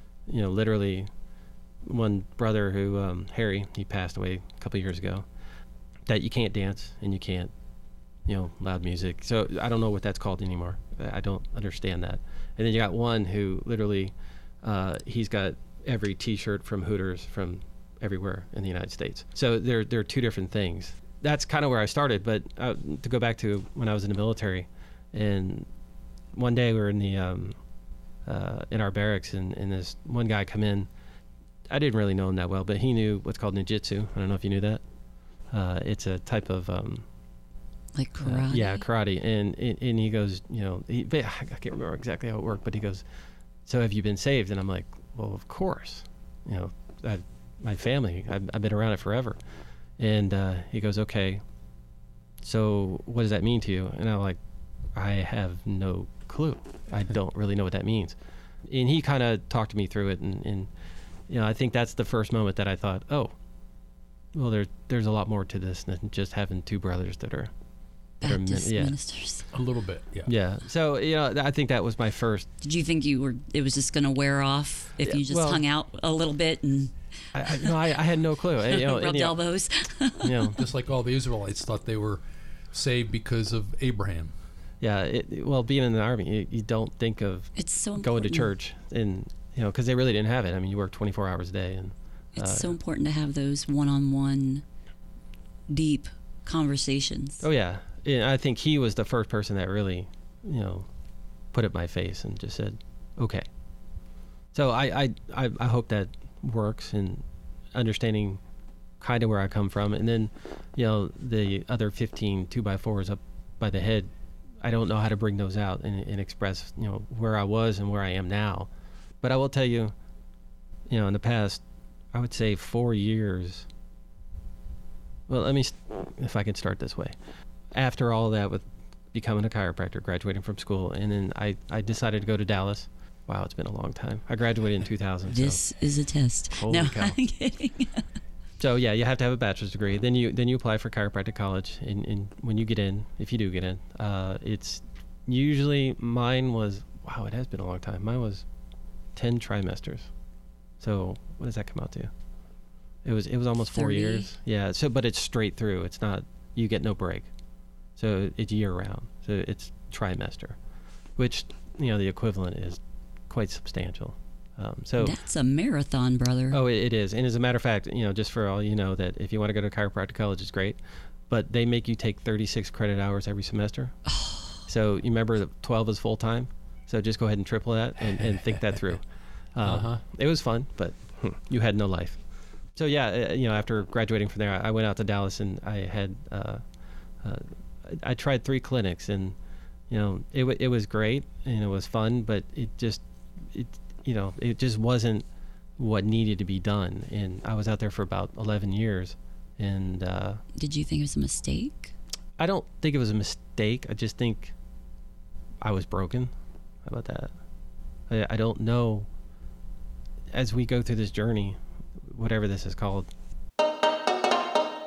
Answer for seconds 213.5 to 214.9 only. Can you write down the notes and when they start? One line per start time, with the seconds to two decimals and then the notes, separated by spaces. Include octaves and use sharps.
213.59 D#4
213.83 D#4
214.07 F#4
214.24 F#4
214.31 F4
214.55 D#4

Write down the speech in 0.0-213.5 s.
you know, literally one brother who, um, Harry, he passed away a couple years ago, that you can't dance and you can't, you know, loud music. So I don't know what that's called anymore. I I don't understand that. And then you got one who literally, uh, he's got every T-shirt from Hooters from everywhere in the United States. So there, there are two different things. That's kind of where I started. But uh, to go back to when I was in the military, and one day we were in the um, uh, in our barracks, and, and this one guy come in. I didn't really know him that well, but he knew what's called ninjutsu. I don't know if you knew that. Uh, it's a type of um, Like uh, karate. yeah, karate. And, and and he goes, you know, he, I can't remember exactly how it worked, but he goes, so have you been saved? And I'm like, well, of course. You know, I, my family, I've, I've been around it forever. And uh, he goes, okay. So what does that mean to you? And I'm like, I have no clue. I don't really know what that means. And he kind of talked me through it, and, and you know, I think that's the first moment that I thought, oh, well, there, there's a lot more to this than just having two brothers that are that are min- Baptist yeah. ministers. A little bit, yeah. Yeah. So you know, I think that was my first. Did you think you were? It was just going to wear off if Yeah, you just well- hung out a little bit and I, I, no, I, I had no clue. And, you know, and, rubbed you know, elbows? you know, Just like all the Israelites thought they were saved because of Abraham. yeah. It, well, being in the army, you, you don't think of it's so going to church, and you know, because they really didn't have it. I mean, you work 24 hours a day, and It's uh, so important to have those one-on-one, deep conversations. oh yeah. I think he was the first person that really, you know, put it my face and just said, okay. So I I, I, I hope that works and understanding kind of where I come from. And then, you know, the other 15 two by fours up by the head, I don't know how to bring those out and, and express, you know, where I was and where I am now. But I will tell you, you know, in the past, I would say four years. Well, let me, if I can start this way. After all that, with becoming a chiropractor, graduating from school, and then I, I decided to go to Dallas. Wow, it's been a long time. I graduated in 2000. so- This is a test. Holy no, cow. I'm kidding. So yeah, you have to have a bachelor's degree. Then you then you apply for chiropractic college, and, and when you get in, if you do get in, uh, it's usually mine was wow. It has been a long time. Mine was ten trimesters. So what does that come out to? It was it was almost four years. Yeah. So but it's straight through. It's not you get no break. So it's year round. So it's trimester, which you know the equivalent is quite substantial. Um, so That's a marathon, brother. Oh, it, it is. And as a matter of fact, you know, just for all you know, that if you want to go to chiropractic college, it's great, but they make you take 36 credit hours every semester. so you remember that 12 is full time. So just go ahead and triple that and, and think that through. Um, Uh-huh. It was fun, but hmm, you had no life. So yeah, uh, you know, after graduating from there, I I went out to Dallas and I had, uh, uh, I tried three clinics and, you know, it wa it was great and it was fun, but it just, it, you know, it just wasn't what needed to be done. And I was out there for about 11 years, and uh, Did you think it was a mistake? I don't think it was a mistake. I just think I was broken. How about that? I, I don't know. As we go through this journey, whatever this is called,